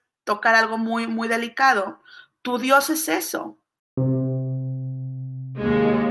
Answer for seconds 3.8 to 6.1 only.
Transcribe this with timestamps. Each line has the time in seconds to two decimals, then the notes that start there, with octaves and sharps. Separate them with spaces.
3.97 C3
5.58 D#2 G#3